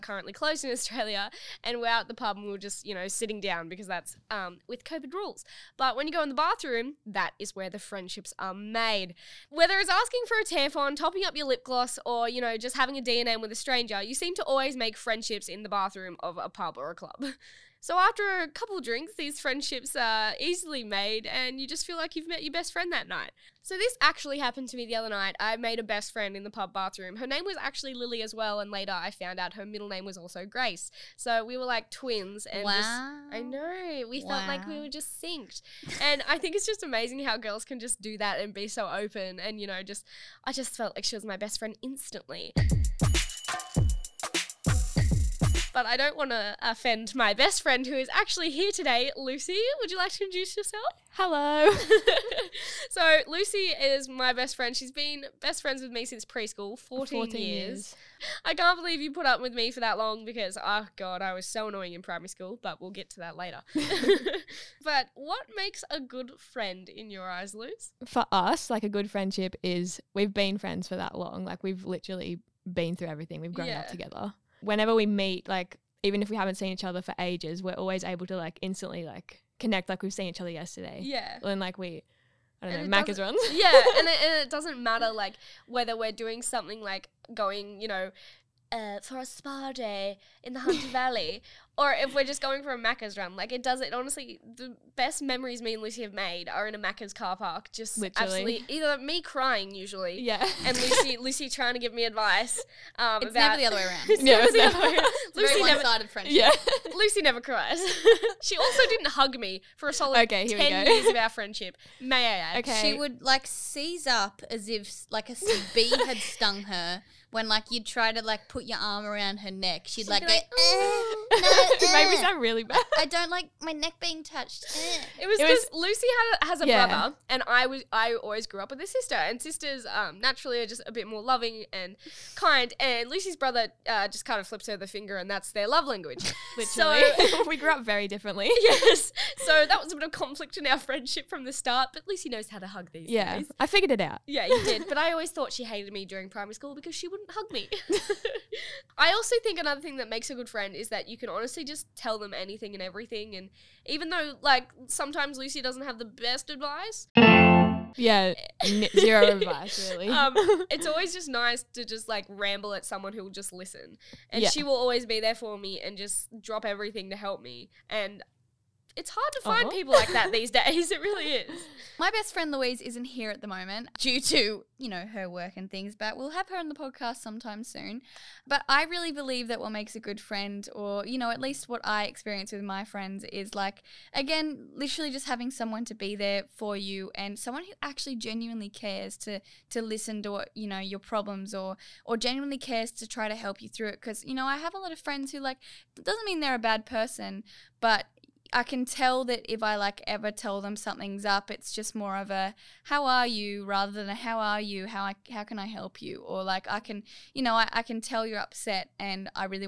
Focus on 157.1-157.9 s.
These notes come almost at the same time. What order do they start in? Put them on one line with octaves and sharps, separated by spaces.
A#3 A3 F3 F2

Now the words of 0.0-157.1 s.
currently closed in Australia, and we're out at the pub and we are just you know sitting down because that's um, with COVID rules. But when you go in the bathroom, that is where the friendships are made. Whether it's asking for a tampon, topping up your lip gloss, or you know just having a D&M with a stranger, you seem to always make friendships in the bathroom of a pub or a club. So after a couple drinks, these friendships are easily made and you just feel like you've met your best friend that night. So this actually happened to me the other night. I made a best friend in the pub bathroom. Her name was actually Lily as well, and later I found out her middle name was also Grace. So we were like twins and wow. Just, I know. We wow. felt like we were just synced. and I think it's just amazing how girls can just do that and be so open and you know, just I just felt like she was my best friend instantly but I don't want to offend my best friend who is actually here today, Lucy. Would you like to introduce yourself? Hello. so, Lucy is my best friend. She's been best friends with me since preschool, 14, 14 years. years. I can't believe you put up with me for that long because, oh God, I was so annoying in primary school, but we'll get to that later. but what makes a good friend in your eyes, Luce? For us, like a good friendship is we've been friends for that long. Like, we've literally been through everything, we've grown yeah. up together whenever we meet, like even if we haven't seen each other for ages, we're always able to like instantly like connect like we've seen each other yesterday. Yeah. And like we I don't and know, Macca's runs. Yeah, and it, and it doesn't matter like whether we're doing something like going, you know, uh, for a spa day in the Hunter Valley, or if we're just going for a Macca's run. Like it does it honestly. The best memories me and Lucy have made are in a Macca's car park. Just Literally. absolutely either me crying usually, yeah, and Lucy Lucy trying to give me advice. Um, it's about, never the other way around. it's yeah, never the other way around. Lucy never sided friendship. Yeah, Lucy never cries. she also didn't hug me for a solid okay, here ten years of our friendship. May I add? Okay, she would like seize up as if like a bee had stung her when like you'd try to like put your arm around her neck, she'd, she'd like, go, like eh, no, it made me sound really bad. I don't like my neck being touched. Eh. It was because Lucy had, has a yeah. brother, and I was I always grew up with a sister, and sisters um, naturally are just a bit more loving and kind. And Lucy's brother uh, just kind of flips her the finger, and that's their love language. Literally, so, we grew up very differently. Yes, so that was a bit of conflict in our friendship from the start. But Lucy knows how to hug these yeah, days. I figured it out. Yeah, you did. But I always thought she hated me during primary school because she wouldn't hug me. I also think another thing that makes a good friend is that you can honestly just tell them anything and everything. And even though, like, sometimes Lucy doesn't have the best advice.